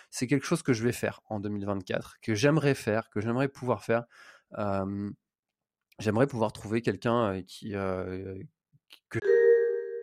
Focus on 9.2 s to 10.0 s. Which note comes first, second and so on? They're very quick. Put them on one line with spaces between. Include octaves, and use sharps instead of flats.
G#4 G4 A#4